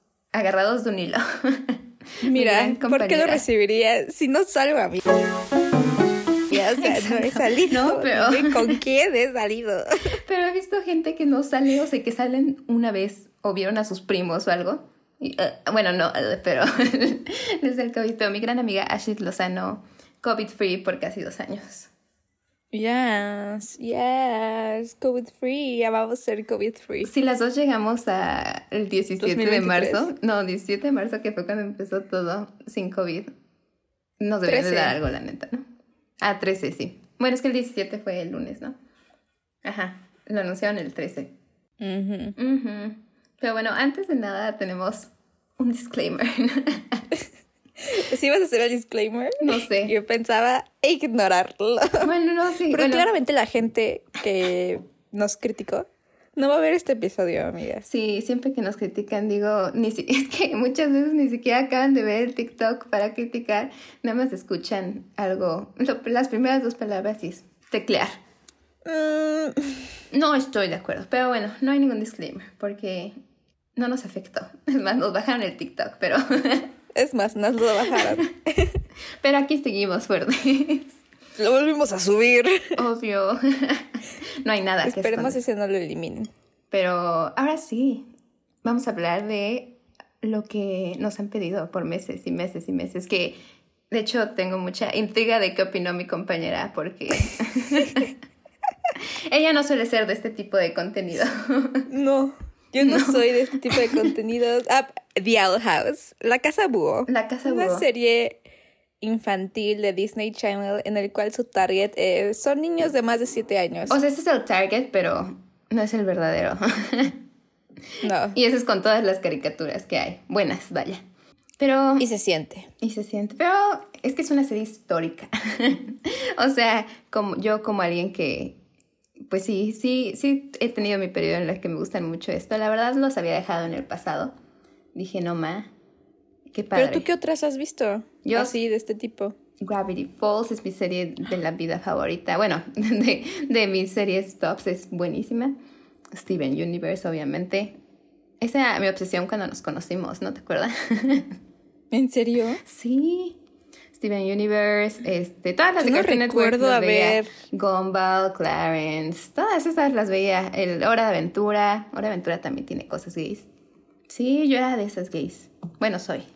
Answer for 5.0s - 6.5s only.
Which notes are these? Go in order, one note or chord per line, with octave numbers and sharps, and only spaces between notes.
F#3 A3 G#4 C#5 E5
C#4 F4
D3 D#3 B3 C4
G#3 F#4
E4